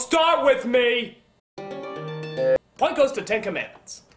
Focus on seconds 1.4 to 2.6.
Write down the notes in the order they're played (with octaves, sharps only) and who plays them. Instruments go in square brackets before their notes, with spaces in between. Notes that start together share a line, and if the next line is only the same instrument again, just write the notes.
[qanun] G3
C#4
D5
D#3
A5
A5
C3